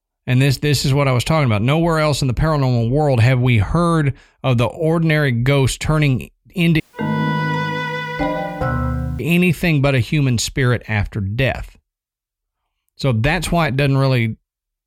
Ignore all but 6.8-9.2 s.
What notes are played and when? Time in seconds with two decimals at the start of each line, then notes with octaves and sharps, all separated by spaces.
6.99 G#1 D#3 A3 A#4 B4
7.54 A#5
8.19 F3 D4 C5 D#5 G5 B5
8.61 D2 B2 D#3 C5 E6 F#6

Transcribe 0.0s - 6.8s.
and this this is what I was talking about. Nowhere else in the paranormal world have we heard of the ordinary ghost turning into